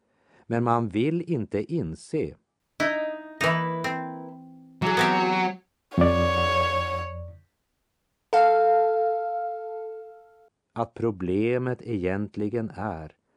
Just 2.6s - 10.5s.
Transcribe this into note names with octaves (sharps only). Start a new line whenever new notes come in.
D#4 E4
E3 A#3 D#4 E4 B4
C4
E3 F#3 G#4
B3 C4 G4
F2 C#5 D5
A4 F5